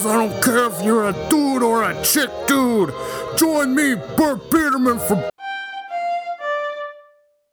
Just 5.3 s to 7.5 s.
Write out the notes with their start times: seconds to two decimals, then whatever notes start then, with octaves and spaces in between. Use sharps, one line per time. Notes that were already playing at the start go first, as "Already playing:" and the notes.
5.41 G5
5.90 F5
6.40 D5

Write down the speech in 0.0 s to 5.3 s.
I don't care if you're a dude or a chick dude. Join me, Bert Biederman, for